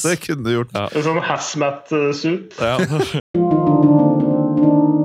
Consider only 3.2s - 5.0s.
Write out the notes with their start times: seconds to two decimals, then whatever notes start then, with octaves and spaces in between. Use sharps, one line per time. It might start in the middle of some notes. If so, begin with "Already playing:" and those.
3.34 F3 G#3 F4
3.51 D#3 D#4
3.67 D3 D#3 D4
3.83 D3 D4
3.98 A#3 C4
4.20 C4
4.31 D#3
4.57 D4
4.63 D#3 D#4